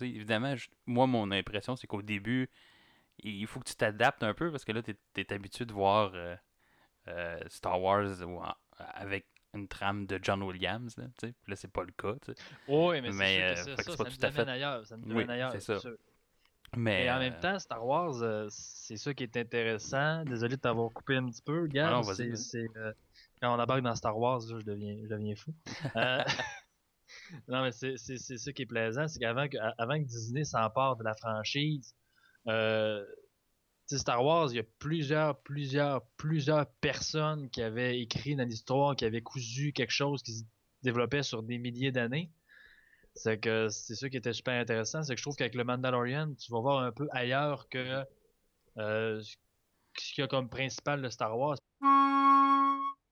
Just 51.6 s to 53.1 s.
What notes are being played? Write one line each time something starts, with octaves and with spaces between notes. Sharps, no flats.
C#4 C#6